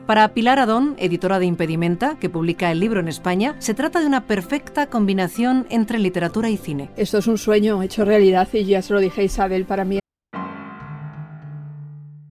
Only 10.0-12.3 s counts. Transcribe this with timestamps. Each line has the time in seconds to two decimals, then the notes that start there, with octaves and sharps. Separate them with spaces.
10.33 G#1 F#2 C6
10.80 D3 D#3
11.13 D#3
11.42 D3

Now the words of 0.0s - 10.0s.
Para Pilar Adón, editora de Impedimenta, que publica el libro en España, se trata de una perfecta combinación entre literatura y cine. Esto es un sueño hecho realidad y ya se lo dije a Isabel, para mí